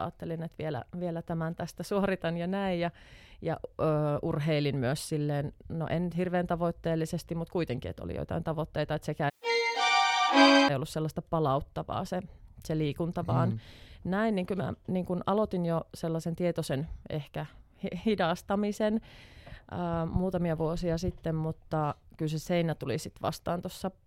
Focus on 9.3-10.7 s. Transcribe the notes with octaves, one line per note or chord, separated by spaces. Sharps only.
A#4 A#5 C7
F#5 G5 A#5 D6
C#4 E4 G#5 C6 D#6 G6